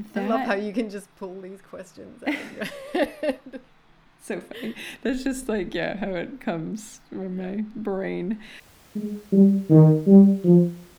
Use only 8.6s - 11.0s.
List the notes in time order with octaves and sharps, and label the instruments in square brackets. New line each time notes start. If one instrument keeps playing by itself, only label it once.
[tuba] G#3
G3
D#3
G3
F3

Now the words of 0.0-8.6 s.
that, I love how you can just pull these questions out of your head. so funny. That's just like, yeah, how it comes from my brain.